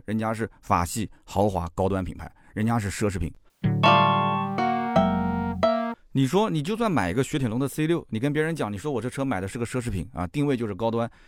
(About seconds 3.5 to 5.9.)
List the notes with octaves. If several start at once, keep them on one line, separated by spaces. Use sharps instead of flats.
A2 D3 F#3
G3 A3 F4 D5 A5 C6 C#6
A#3 F#4 F#5
F1 F#3 G#3 E5 G5
A#3 E5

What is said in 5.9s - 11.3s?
你说你就算买一个雪铁龙的 C 六，你跟别人讲，你说我这车买的是个奢侈品啊，定位就是高端。